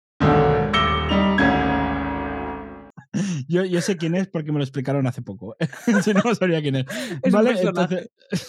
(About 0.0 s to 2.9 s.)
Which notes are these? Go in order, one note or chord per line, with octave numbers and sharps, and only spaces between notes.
B1 G#2 D3 D#3
D#1 D6 E6 A#6 C#7 G7
G3 D#4 F7
G#1 D2 G#2 C#4 G#6